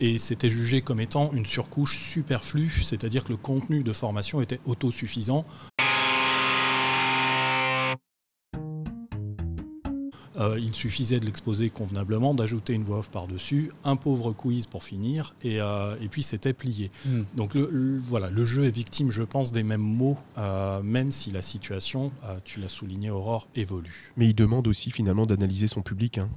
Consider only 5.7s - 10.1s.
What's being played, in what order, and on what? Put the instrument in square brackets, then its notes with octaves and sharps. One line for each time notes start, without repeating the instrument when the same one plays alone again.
[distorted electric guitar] C3 G#4
[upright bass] D#3
A#3
G#2
E2
D#4
C#4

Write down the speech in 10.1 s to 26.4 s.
Euh, il suffisait de l'exposer convenablement, d'ajouter une voix off par-dessus, un pauvre quiz pour finir, et, euh, et puis c'était plié. Hmm. Donc le, voilà, le jeu est victime, je pense, des mêmes mots, euh, même si la situation, tu l'as souligné, Aurore, évolue. Mais il demande aussi finalement d'analyser son public, hein.